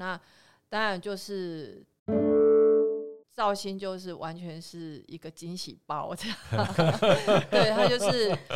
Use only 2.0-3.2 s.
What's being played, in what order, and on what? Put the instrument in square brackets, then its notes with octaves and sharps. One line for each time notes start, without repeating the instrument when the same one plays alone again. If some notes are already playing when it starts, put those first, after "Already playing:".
[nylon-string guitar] A3 D4